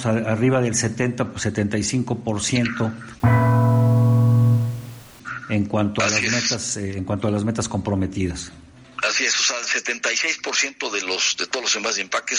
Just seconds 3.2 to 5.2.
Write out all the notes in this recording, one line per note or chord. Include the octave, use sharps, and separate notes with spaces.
A#2 C#3 B4 E5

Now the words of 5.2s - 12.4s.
en cuanto a las metas eh, en cuanto a las metas comprometidas. Así es, o sea, el 76% de los de todos los envases de empaques